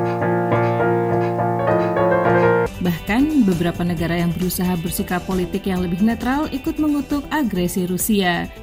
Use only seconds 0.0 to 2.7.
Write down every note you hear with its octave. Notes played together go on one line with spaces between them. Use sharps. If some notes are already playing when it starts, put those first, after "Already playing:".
Already playing: A#2 F3
A#2 F3
A#2 F3
A#2 F3 A#4
A#2 F3
A#2 F3
C#5
A2 F3 D#5
A2 F3 C#5
C5
A#2 F3 A#4
C5
A#4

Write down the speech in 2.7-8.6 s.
Bahkan beberapa negara yang berusaha bersikap politik yang lebih netral ikut mengutuk agresi Rusia.